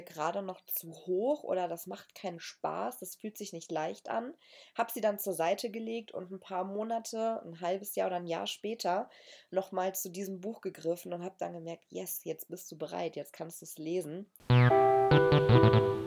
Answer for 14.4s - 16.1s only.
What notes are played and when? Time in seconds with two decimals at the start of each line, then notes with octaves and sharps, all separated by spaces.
14.50 B2
14.70 E4 G4 E5 G5
15.11 D3 E4 G4 B4
15.32 D3
15.49 A2
15.52 B2 E4 G4 B4
15.63 A2
15.73 A2